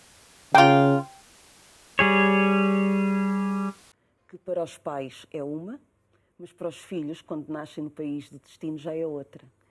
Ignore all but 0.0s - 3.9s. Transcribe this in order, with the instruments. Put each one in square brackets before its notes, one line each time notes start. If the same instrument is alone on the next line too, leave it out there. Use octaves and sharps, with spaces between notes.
[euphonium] C#3 [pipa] A#3 F4 [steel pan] G5
[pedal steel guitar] G3 G#4 C#5